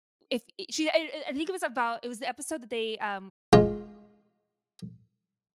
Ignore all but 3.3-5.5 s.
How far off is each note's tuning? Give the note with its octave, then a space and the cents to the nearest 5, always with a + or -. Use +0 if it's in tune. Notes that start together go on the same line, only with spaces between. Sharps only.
G#3 +5 F4 +0